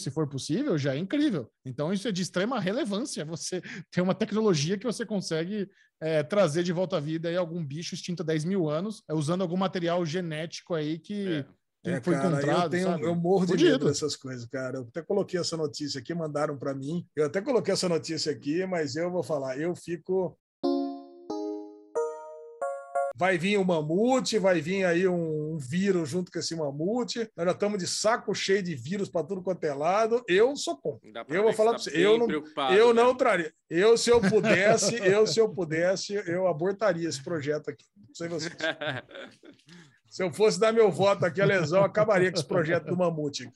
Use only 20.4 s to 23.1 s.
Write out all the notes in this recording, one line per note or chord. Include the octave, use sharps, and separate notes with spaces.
C#4 F4
D#4 G#4
A#4 D#5
C#5 F5
C#5 F5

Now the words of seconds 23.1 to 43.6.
Vai vir um mamute, vai vir aí um, um vírus junto com esse mamute. Nós já estamos de saco cheio de vírus para tudo quanto é lado. Eu sou contra. Pra Eu vou falar tá pra você, eu não- eu né? não traria. Eu, se eu pudesse, eu, se eu pudesse, eu abortaria esse projeto aqui. Não sei vocês. Se eu fosse dar meu voto aqui, a lesão acabaria com esse projeto do mamute.